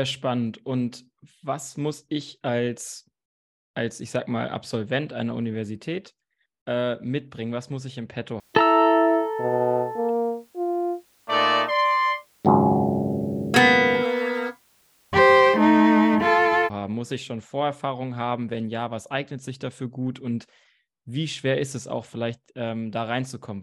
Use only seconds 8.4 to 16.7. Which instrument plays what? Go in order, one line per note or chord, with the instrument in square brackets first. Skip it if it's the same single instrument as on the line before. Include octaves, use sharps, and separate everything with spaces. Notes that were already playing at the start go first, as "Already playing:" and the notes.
[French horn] E4 [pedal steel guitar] A4 A#5 E6
[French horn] B2
A#3
F4
[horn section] A#2 A3 D#4 A4 D5
D5 C6
[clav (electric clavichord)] G#1 C#2 F#2
[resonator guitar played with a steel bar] A#3 B3
[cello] G4 C5
A3 D#4
F4 A4